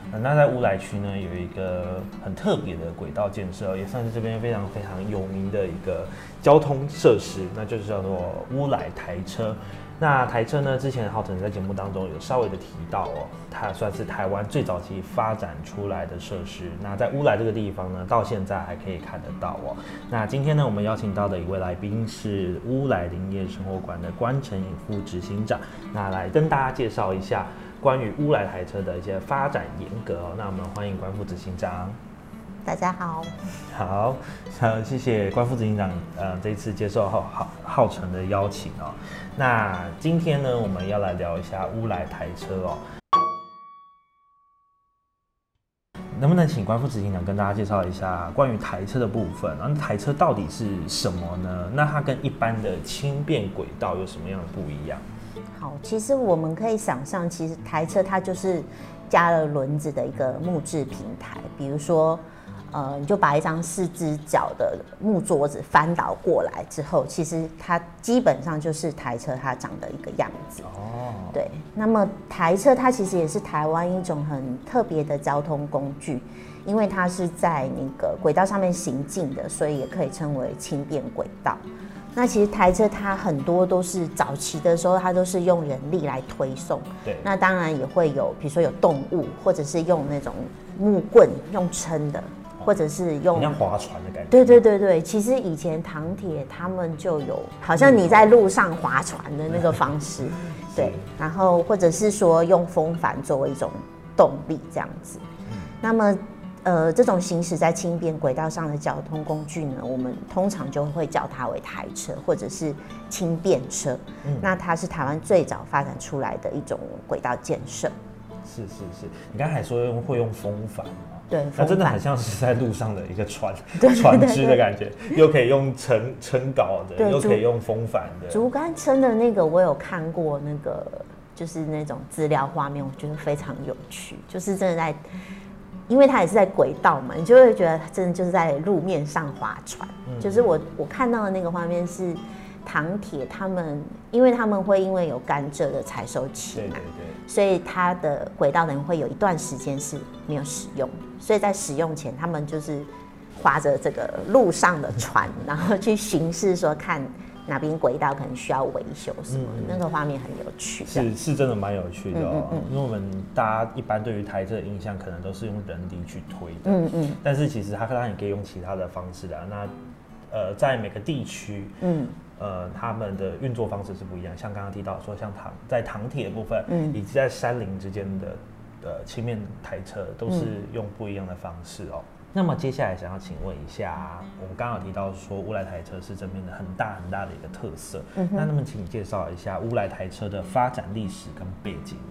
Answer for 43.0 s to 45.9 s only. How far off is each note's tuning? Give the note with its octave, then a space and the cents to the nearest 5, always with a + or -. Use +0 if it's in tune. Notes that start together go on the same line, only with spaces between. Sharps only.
C#6 +25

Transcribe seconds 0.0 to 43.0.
那在乌来区呢，有一个很特别的轨道建设，也算是这边非常非常有名的一个交通设施，那就是叫做乌来台车。那台车呢？之前浩辰在节目当中有稍微的提到哦，它算是台湾最早期发展出来的设施。那在乌来这个地方呢，到现在还可以看得到哦。那今天呢，我们邀请到的一位来宾是乌来林业生活馆的关成颖副执行长，那来跟大家介绍一下关于乌来台车的一些发展严格哦。那我们欢迎关副执行长。大家好，好，呃，谢谢关副执行长，呃，这一次接受浩浩浩辰的邀请哦。那今天呢，我们要来聊一下乌来台车哦，